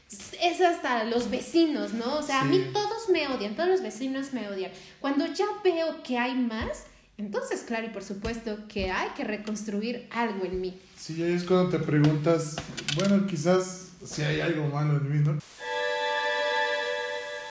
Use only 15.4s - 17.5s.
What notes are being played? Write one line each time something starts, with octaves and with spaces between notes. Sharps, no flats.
B4 D5 A5 G#6 A6 B6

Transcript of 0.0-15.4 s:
Es hasta los vecinos no o sea a mí todos me odian todos los vecinos me odian. Cuando ya veo que hay más entonces claro y por supuesto que hay que reconstruir algo en mí. Sí es cuando te preguntas bueno quizás si hay algo malo en mí, ¿no?